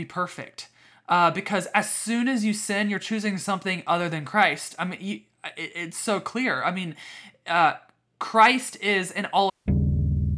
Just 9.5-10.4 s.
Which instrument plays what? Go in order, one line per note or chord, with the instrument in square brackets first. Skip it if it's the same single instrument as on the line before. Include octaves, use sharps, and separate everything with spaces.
[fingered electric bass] G1 D#2 C#3 G3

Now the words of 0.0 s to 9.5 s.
perfect. Uh, because as soon as you sin, you're choosing something other than Christ. I mean, you, it, it's so clear. I mean, uh, Christ is an all